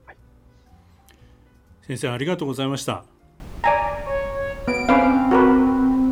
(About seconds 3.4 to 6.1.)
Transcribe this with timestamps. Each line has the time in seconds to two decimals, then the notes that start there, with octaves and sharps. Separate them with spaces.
3.64 D5 G#5 A#5
4.06 C#5
4.68 B3 D7
4.89 C4 C#4 B4 F5
5.31 F#4 A#4 B4